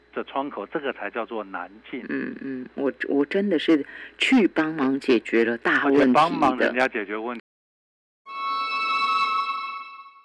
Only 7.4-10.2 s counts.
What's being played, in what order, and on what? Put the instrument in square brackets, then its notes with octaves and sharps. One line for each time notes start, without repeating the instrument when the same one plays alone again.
[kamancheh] C#6 E6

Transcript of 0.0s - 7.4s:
的窗口，这个才叫做难进。嗯嗯，我我真的是去帮忙解决了大问题帮忙人家解决问题。